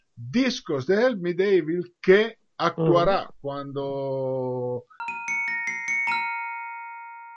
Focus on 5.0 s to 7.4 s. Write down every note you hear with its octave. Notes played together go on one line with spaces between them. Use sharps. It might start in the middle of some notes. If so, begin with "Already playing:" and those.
Already playing: A#5 F6
D#7
C#7
A#6
C7
C#7
A#5 F6 D#7